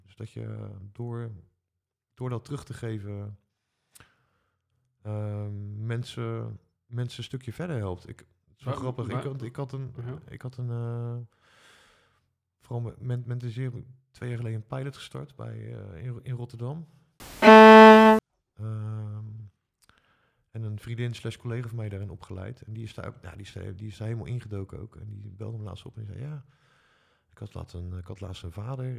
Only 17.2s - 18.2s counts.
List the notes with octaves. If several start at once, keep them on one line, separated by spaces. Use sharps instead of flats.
A3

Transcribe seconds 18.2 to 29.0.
Ehm, en een vriendin slash collega van mij daarin opgeleid. En die is daar, nou, die is daar, die is helemaal ingedoken ook. En die belde me laatst op en zei, ja, ik had laatst een, ik had laatst een vader.